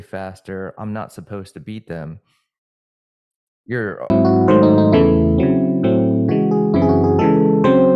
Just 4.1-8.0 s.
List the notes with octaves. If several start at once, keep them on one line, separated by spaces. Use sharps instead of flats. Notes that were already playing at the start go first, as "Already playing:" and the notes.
Already playing: G#2 F#3 C4 E4
F#4
G#2 D#3 F#3 A3 C5
D#4
D#4
E2 C#3 E3 A3 E4
C#3 F#3 C4
A2 F#3 A3 C4
C#3 E3 G#3 F#4
G#4
F#2 C#3 E3 C4 E4
G#4
F#4
G#4
C#3 E3 G#3 A4
C#3 F#3 C4 C5